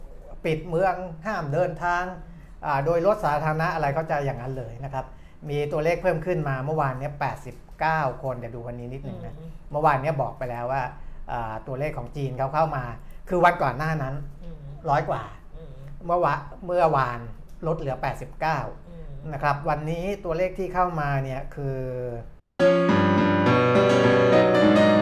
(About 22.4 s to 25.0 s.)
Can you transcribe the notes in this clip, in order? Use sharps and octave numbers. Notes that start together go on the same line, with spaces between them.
F3 C#4 C#5
G2
G2
B2
G3
C#4 C#5
B2
F#3 D#4 D#5
D4 D5
G#2
D#4 D#5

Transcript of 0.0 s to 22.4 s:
ปิดเมืองห้ามเดินทางอ่าโดยรถสาธารณะอะไรเขาจะอย่างนั้นเลยนะครับมีตัวเลขเพิ่มขึ้นมาเมื่อวานเนี้ย 89 คนเดี๋ยวดูวันนี้นิดหนึ่งนะอืมเมื่อวานเนี้ยบอกไปแล้วว่าอ่า ตัวเลขของจีนเขาเข้ามาคือวันก่อนหน้านั้นอืมร้อยกว่าอืมเมื่อวาเมื่อวาน ลดเหลือ 89อืมนะครับ วันนี้ตัวเลขที่เข้ามาเนี่ยคือ